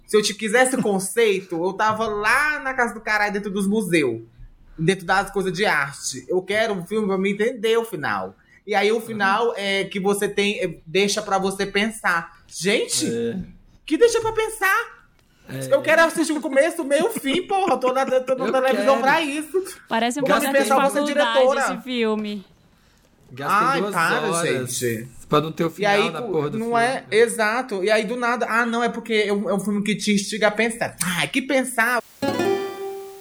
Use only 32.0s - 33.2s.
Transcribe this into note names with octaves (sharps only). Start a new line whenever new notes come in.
C#4
F#4
B4
F4
G4